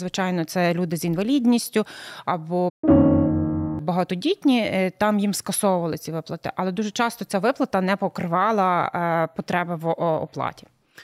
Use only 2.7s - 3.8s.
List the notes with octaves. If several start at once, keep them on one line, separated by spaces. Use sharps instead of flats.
D#4
F#1 F2 D#3 C#4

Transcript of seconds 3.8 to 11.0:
багатодітні, там їм скасовували ці виплати. Але дуже часто ця виплата не покривала потреби в оплаті.